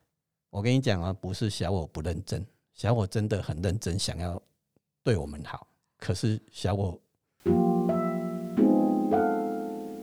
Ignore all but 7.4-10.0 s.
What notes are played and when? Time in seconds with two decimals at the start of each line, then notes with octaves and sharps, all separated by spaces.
7.46 F3 F#3 A#3 F4 G4
7.89 E5
8.57 G#3 B3 C4 D#4 F4 G#4
9.11 A4 F5 F#5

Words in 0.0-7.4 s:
我跟你讲啊，不是小我不认真，小我真的很认真，想要对我们好。可是小我